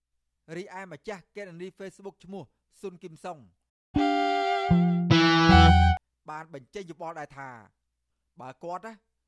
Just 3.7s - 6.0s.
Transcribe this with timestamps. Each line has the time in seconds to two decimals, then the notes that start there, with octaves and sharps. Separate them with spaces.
3.96 D4 G4 F5
4.71 F3
5.12 E3
5.49 E2 F#3 F#5 G5